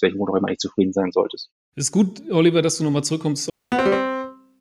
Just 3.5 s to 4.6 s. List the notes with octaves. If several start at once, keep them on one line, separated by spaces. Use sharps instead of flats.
B3
C4
G3
C4